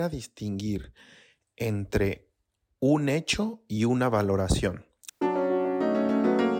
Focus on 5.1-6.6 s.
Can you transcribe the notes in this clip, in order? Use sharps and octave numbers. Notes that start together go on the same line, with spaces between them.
F#3 D4
C#4
F#4
C#4
A3 D#4
A3 C#4
A3 C#4
F#3 B3
A3 A#3